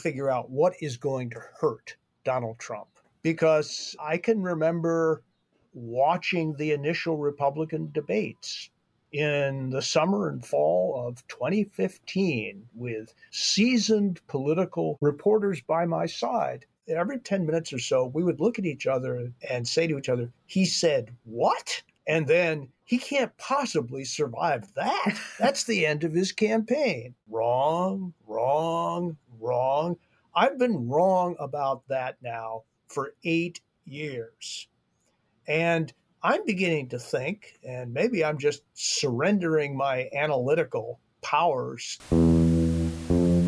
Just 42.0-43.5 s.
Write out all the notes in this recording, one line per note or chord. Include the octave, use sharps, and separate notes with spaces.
E2
F2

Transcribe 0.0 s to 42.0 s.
figure out what is going to hurt Donald Trump because I can remember watching the initial Republican debates in the summer and fall of 2015 with seasoned political reporters by my side. Every 10 minutes or so, we would look at each other and say to each other, He said, What? And then he can't possibly survive that. That's the end of his campaign. Wrong, wrong, wrong. I've been wrong about that now for eight years. And I'm beginning to think, and maybe I'm just surrendering my analytical powers